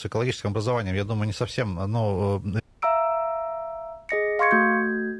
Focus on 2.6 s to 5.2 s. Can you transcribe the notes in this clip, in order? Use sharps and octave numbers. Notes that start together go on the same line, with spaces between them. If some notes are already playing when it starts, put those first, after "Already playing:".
E5 F5 A#5 E6 D7
G#4 D#5 A#6 C#7
F5 C6 C#6 G#6 C#7
A3 F#4 G6 G#6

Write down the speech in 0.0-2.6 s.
экологическим образованием, я думаю, не совсем ну,